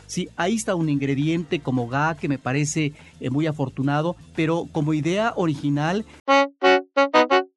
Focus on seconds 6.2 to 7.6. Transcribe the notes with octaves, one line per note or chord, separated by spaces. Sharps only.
C#4
C#4 F#4
C#4
B3 D#4
C#4 F#4